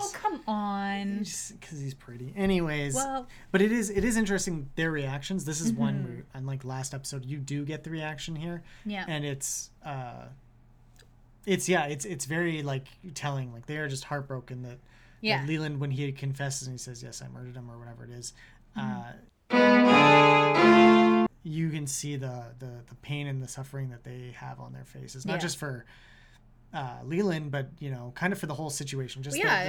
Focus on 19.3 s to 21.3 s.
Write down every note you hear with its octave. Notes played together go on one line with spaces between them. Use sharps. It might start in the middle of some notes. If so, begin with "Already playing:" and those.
G#3 B3
D3 G#4
A3 F4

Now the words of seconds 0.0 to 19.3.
Oh come on. just because he's pretty. Anyways, Well- but it is it is interesting their reactions. This is one Mm-hmm. where, unlike last episode, you do get the reaction here, Yeah. and it's uh, it's yeah, it's it's very like telling. Like they are just heartbroken that, Yeah. Leland when he confesses and he says yes, I murdered him or whatever it is, Mm-hmm. Uh,